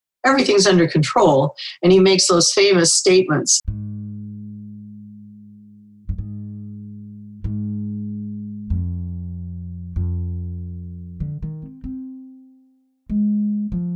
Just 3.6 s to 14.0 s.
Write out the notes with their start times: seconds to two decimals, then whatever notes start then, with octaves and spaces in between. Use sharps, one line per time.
3.68 G#2
6.09 G2
6.18 G#2
7.44 G#2
8.70 F2
9.96 F2
11.20 D3
11.42 D#3
11.62 C4
11.84 C4
13.10 G#3
13.72 F3